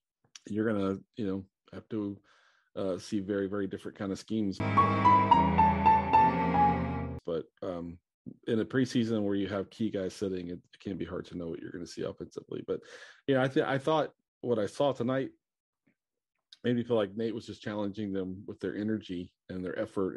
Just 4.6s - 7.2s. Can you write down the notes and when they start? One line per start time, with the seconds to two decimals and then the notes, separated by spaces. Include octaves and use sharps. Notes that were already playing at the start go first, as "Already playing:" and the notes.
Already playing: G#2 D#3 G3 C4 E4
4.77 C#6
5.05 B5
5.31 E2 C#3 E3 G3 A#5
5.58 A5
5.86 A5
6.13 E2 C3 F3 A#3 C#4 A5
6.54 G#5